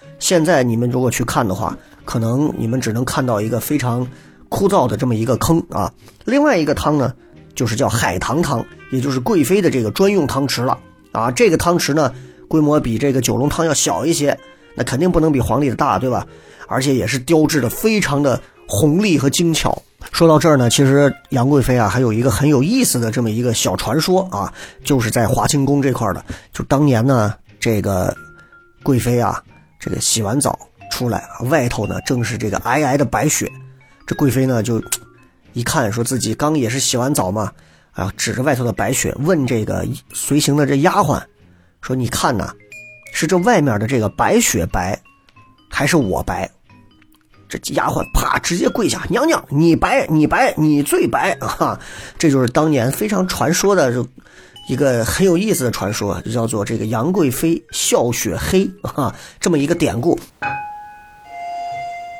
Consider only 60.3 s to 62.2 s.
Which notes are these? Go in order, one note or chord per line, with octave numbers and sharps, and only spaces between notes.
G#5 F#6 D#7
F5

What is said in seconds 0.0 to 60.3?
现在你们如果去看的话，可能你们只能看到一个非常枯燥的这么一个坑啊。另外一个汤呢，就是叫海棠汤，也就是贵妃的这个专用汤池了。啊，这个汤池呢，规模比这个九龙汤要小一些，那肯定不能比皇帝的大，对吧？而且也是雕制的非常的宏丽和精巧。说到这儿呢，其实杨贵妃啊，还有一个很有意思的这么一个小传说啊，就是在华清宫这块的，就当年呢，这个贵妃啊，这个洗完澡出来，外头呢正是这个皑皑的白雪，这贵妃呢就一看，说自己刚也是洗完澡嘛。啊，指着外头的白雪问这个随行的这丫鬟，说：“你看呐，是这外面的这个白雪白，还是我白？”这丫鬟啪直接跪下：“娘娘，你白，你白，你最白 啊！”这就是当年非常传说的，就一个很有意思的传说，就叫做这个杨贵妃笑雪黑啊，这么一个典故。